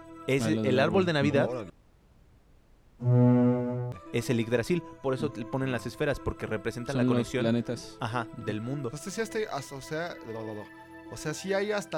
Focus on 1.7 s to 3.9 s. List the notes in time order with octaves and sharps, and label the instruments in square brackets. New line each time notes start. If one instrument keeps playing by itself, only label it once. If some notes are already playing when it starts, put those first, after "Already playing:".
[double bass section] B2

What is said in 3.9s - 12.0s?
es el Yggdrasil, por eso le ponen las esferas porque representa Son la los conexión, planetas. ajá, del mundo. O sea, sí hasta- hasta- o sea, lo- lo- lo- o sea, sí hay hasta